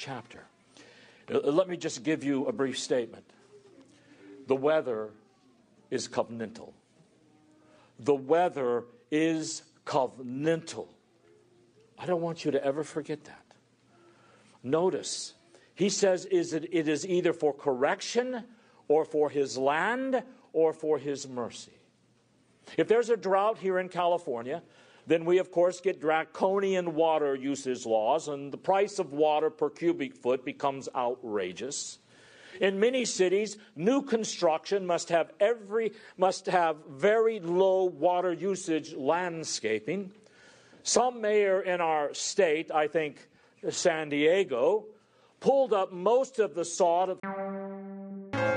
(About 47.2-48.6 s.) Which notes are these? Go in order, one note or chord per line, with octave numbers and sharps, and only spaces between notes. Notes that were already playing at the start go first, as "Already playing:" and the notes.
G3
A2 C#4 C5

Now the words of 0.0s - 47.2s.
chapter. Uh, let me just give you a brief statement. The weather is covenantal. The weather is covenantal. I don't want you to ever forget that. Notice he says is it, it is either for correction or for his land or for his mercy. If there's a drought here in California, then we of course get draconian water usage laws and the price of water per cubic foot becomes outrageous. In many cities, new construction must have every must have very low water usage landscaping. Some mayor in our state, I think San Diego, pulled up most of the sod